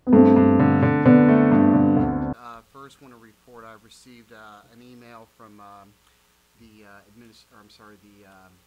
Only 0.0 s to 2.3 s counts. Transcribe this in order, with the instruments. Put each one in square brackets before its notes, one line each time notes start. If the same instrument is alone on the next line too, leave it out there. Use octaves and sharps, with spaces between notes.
[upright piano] B3
[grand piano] G2 [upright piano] A3 C4
[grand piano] G2
D3
D3
[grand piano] D3 [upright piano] B3 D4
[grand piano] A3
G2
D3
D2